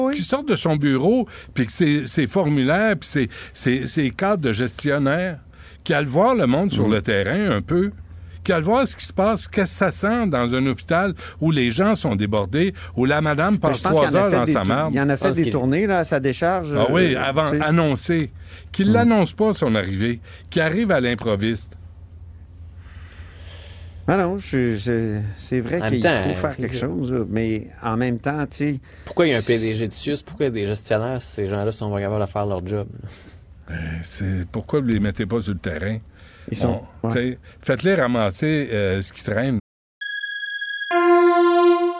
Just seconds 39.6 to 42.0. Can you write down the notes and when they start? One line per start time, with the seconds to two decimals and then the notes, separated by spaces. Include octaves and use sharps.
40.01 G#6
40.91 F4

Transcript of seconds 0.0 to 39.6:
qui sort de son bureau, puis que ses, ses formulaires, puis ses, ses- ses cadres de gestionnaire, qui aille voir le monde Mm. sur le terrain un peu, qui aille voir ce qui se passe, qu'est-ce que ça sent dans un hôpital où les gens sont débordés, où la madame Ben, passe trois heures dans sa marde. Il y en a fait des tournées là, à sa décharge. Ah oui, euh, avant, tu sais. annoncé. Qu'il l'annonce pas son arrivée, qu'il arrive à l'improviste. Ah non, je- je- c'est vrai qu'il temps, faut faire quelque ça. chose, mais en même temps, tu sais. Pourquoi il y a un PDG de SUS? Pourquoi il y a des gestionnaires si ces gens-là sont pas capables de faire leur job? Ben, c'est pourquoi vous les mettez pas sur le terrain? Ils sont- On- Faites-les ramasser euh, ce qui traîne.